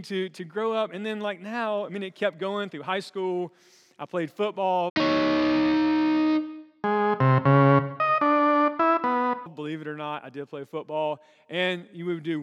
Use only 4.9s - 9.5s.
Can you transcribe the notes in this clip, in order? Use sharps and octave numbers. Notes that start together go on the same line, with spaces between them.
D#4 C#5
G#3
C3
C#3
D#5
D4
E4
B3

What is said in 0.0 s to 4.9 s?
to, to grow up. And then, like now, I mean, it kept going through high school. I played football,